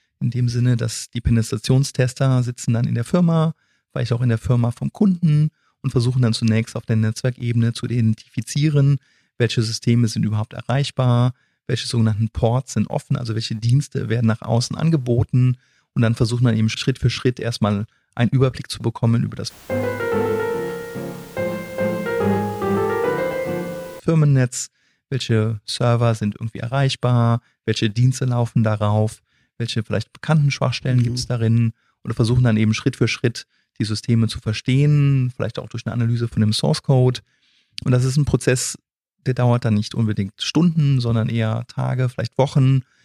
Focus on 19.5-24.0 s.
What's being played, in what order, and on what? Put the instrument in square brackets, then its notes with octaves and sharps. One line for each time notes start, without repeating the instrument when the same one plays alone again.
[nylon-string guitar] G#2 D#3 G#3 B3 [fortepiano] C5
[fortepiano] B4
A#4
[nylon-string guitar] G#2 D#3 G#3 B3 [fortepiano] A4
[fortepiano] A4
A#4
[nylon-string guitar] C#3 F3 A#3
C#3 F3 A#3
[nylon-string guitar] A2 F3 G#3 [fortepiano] C5
[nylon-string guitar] A2 F3 G#3 [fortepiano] C5
[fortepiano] A#4
[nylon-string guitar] G#2 E3 G3 [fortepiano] G#4
[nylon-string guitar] G#2 E3 G3 [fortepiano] G4
[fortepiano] A4
A#4
[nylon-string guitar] D3 F3 A#3 D#4 [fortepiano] B4
[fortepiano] C5
C5
[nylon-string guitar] D3 F3 A#3 D#4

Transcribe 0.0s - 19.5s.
in dem Sinne, dass die Penetrationstester sitzen dann in der Firma, vielleicht auch in der Firma vom Kunden und versuchen dann zunächst auf der Netzwerkebene zu identifizieren, welche Systeme sind überhaupt erreichbar, welche sogenannten Ports sind offen, also welche Dienste werden nach außen angeboten und dann versuchen dann eben Schritt für Schritt erstmal einen Überblick zu bekommen über das